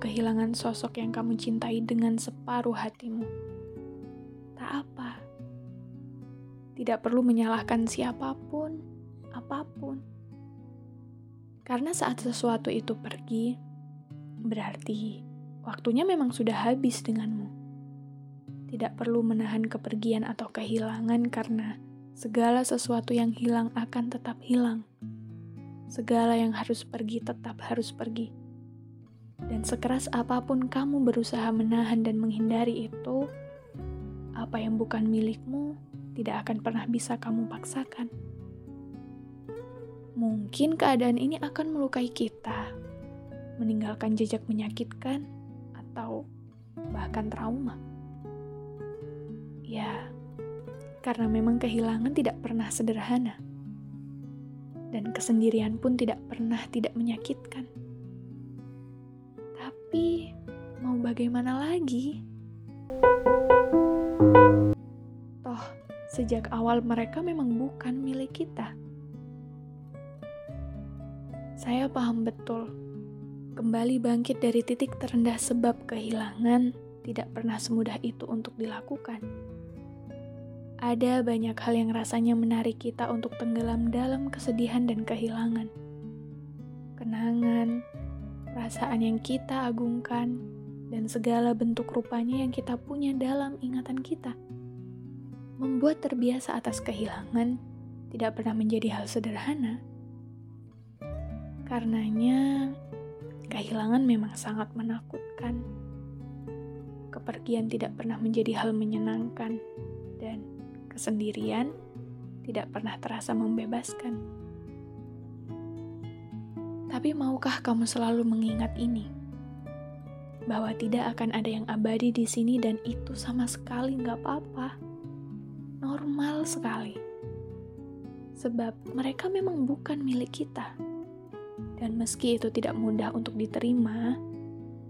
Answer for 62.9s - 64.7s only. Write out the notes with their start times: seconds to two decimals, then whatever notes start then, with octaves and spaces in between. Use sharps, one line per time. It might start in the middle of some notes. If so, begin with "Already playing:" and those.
Already playing: C4
63.03 B4
63.26 C4 B4
63.50 B4
63.72 E4
64.20 G#2
64.35 B4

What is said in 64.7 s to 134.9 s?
Toh, sejak awal mereka memang bukan milik kita. Saya paham betul. Kembali bangkit dari titik terendah sebab kehilangan tidak pernah semudah itu untuk dilakukan. Ada banyak hal yang rasanya menarik kita untuk tenggelam dalam kesedihan dan kehilangan. Kenangan, perasaan yang kita agungkan, dan segala bentuk rupanya yang kita punya dalam ingatan kita. Membuat terbiasa atas kehilangan tidak pernah menjadi hal sederhana. Karenanya, kehilangan memang sangat menakutkan. Kepergian tidak pernah menjadi hal menyenangkan, dan kesendirian tidak pernah terasa membebaskan. Tapi maukah kamu selalu mengingat ini? bahwa tidak akan ada yang abadi di sini dan itu sama sekali nggak apa-apa. Normal sekali. Sebab mereka memang bukan milik kita. Dan meski itu tidak mudah untuk diterima,